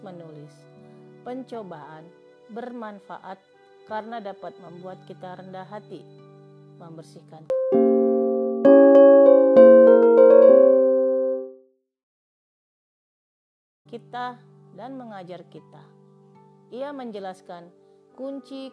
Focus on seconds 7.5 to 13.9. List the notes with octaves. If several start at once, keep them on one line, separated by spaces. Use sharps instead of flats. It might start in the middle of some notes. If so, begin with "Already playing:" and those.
Already playing: C5
A#3 C#4 G4
C#4 E4 G4 C#5
C#5
C5
A#3 E4 G#4 C5
A#4
A#4
C5
C#5
C5
C4 G4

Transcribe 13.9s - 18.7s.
kita dan mengajar kita. Ia menjelaskan kunci